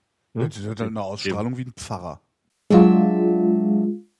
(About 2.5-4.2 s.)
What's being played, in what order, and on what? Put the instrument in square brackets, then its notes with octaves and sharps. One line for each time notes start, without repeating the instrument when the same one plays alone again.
[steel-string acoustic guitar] F#3 D4 E5 [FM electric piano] G#3 F4